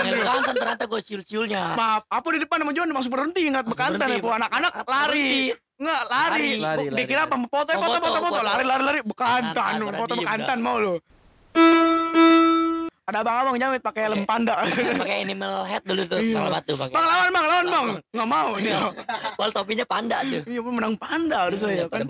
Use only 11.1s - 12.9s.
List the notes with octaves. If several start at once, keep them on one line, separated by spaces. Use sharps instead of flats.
E4
E4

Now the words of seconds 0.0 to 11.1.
Panggil bekantan ternyata gue siul-siulnya. Maaf, apa di depan sama Juan langsung berhenti ingat bekantan ya, po anak-anak lari. Enggak, lari. Lari, lari, Dikira lari. apa? Foto, foto, foto, lari, lari, lari. Bekantan, foto bekantan mau lu.